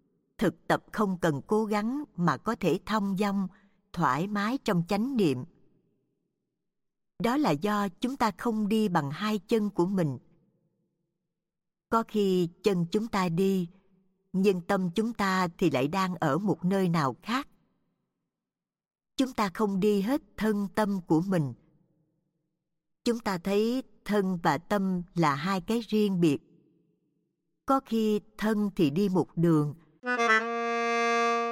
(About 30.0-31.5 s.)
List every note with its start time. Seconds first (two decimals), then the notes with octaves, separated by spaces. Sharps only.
30.05 B3
30.17 A#3
30.28 A3
30.39 A#3